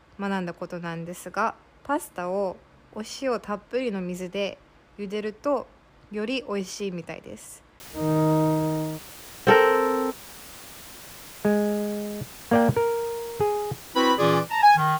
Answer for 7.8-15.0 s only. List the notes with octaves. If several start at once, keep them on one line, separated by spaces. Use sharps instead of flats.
D#3 D#4
C4 A4 A#4
G#3
A#3 D5 G5
A#4
G#4
C4 E4 F#4 B4 B5
A#2 E3 C#4 F4 G#4 D5
A5 A#5
G#5
D#3